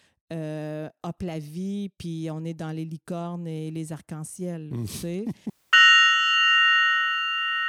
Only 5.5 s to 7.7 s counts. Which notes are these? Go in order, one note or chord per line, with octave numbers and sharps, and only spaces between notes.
E6 F#6 A#6 F7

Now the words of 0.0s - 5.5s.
euh, hop la vie, puis on est dans les licornes et les arcs-en-ciel. Mm. tu sais.